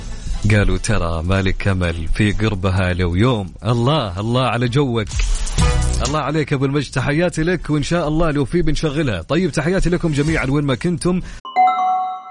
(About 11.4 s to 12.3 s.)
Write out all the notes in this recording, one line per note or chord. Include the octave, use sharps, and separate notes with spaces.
C6
F#5
E6
C#6